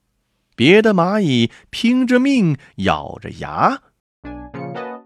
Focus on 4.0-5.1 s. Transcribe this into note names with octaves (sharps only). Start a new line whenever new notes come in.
B1 D4 G#5
A#2 C#3 F3 F4 C#7
A#3 C#4 F#4 B4 D#5 A5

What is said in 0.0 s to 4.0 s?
别的蚂蚁拼着命咬着牙，